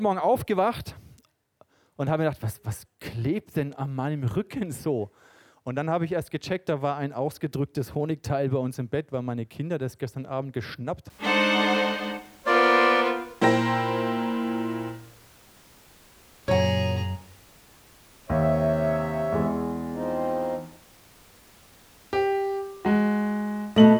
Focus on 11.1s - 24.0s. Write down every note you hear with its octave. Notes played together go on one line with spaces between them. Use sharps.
G#3 D4 D#4 A4 C5 F#5
A#3 B3 F4 A#4 C5 D5
A#2 E4 A#4 C5 G5 A#6
F#2 A#2 C#3 F#3 G#4 C#5 F#5 A#5
D#2 C3 C#5 E5
E2 G#3
F3 C4 D#4
G4
G#3 F#4
B2 A3 D#5 F#7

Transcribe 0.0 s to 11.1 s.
Morgen aufgewacht und habe mir gedacht, was, was klebt denn an meinem Rücken so? Und dann habe ich erst gecheckt, da war ein ausgedrücktes Honigteil bei uns im Bett, weil meine Kinder das gestern Abend geschnappt